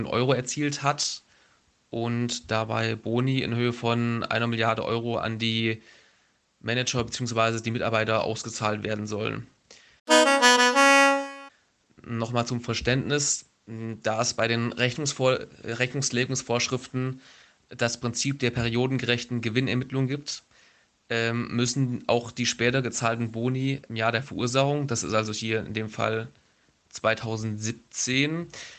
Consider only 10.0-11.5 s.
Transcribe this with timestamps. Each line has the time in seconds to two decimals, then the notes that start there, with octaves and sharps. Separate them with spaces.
10.10 B3 D#4
10.25 C#4
10.42 B3
10.58 B3
10.74 C#4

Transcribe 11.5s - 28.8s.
Nochmal zum Verständnis, da es bei den Rechnungsvor Rechnungslegungsvorschriften das Prinzip der periodengerechten Gewinnermittlung gibt, ähm, müssen auch die später gezahlten Boni im Jahr der Verursachung, das ist also hier in dem Fall 2017,